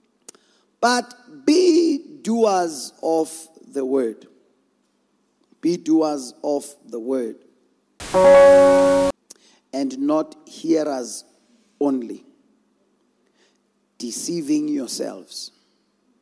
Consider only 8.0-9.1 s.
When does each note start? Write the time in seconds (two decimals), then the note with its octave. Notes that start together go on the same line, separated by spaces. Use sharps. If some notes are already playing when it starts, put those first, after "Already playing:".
8.14 F#3
8.24 C#4
8.34 F#4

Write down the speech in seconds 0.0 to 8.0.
But be doers of the word. Be doers of the word